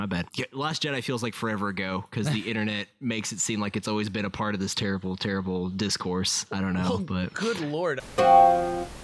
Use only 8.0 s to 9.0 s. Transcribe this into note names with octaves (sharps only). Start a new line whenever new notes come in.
F3 C4 F#4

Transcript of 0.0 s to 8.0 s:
My bad. Yeah, Last Jedi feels like forever ago because the internet makes it seem like it's always been a part of this terrible, terrible discourse. I don't know, Oh, but good lord!